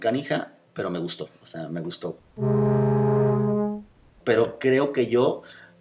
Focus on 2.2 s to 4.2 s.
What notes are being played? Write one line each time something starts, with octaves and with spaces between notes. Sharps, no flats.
C3 G#3